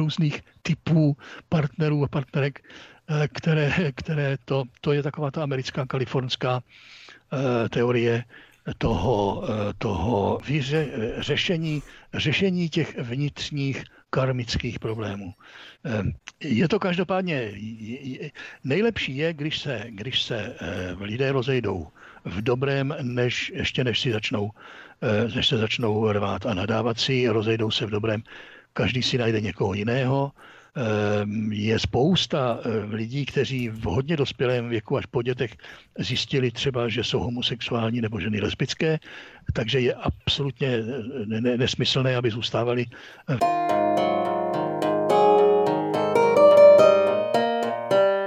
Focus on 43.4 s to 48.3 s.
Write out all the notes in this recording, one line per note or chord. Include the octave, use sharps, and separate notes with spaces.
D#3 F4
G#2
F#3
G#2
D#3
G#2
F#3 G#4
G#2
D#3
G#2 A4
A#4
F#3
D5
G#2
D5
G3 D#5
A#2
A#3
A#2
G3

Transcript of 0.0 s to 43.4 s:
různých typů partnerů a partnerek, které, které to, to je taková ta americká, kalifornská teorie toho, toho výře, řešení, řešení těch vnitřních karmických problémů. Ehm, je to každopádně, nejlepší je, když se, když se eh, lidé rozejdou v dobrém, než, ještě než si začnou, eh, než se začnou rvát a nadávat si, rozejdou se v dobrém. Každý si najde někoho jiného, je spousta eh, lidí, kteří v hodně dospělém věku až po dětech zjistili třeba, že jsou homosexuální nebo ženy lesbické, takže je absolutně eh, nesmyslné, aby zůstávali v